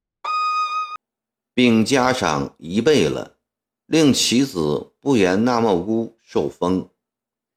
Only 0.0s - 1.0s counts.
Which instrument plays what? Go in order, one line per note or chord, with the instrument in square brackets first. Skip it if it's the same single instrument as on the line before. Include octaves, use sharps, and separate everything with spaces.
[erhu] D#6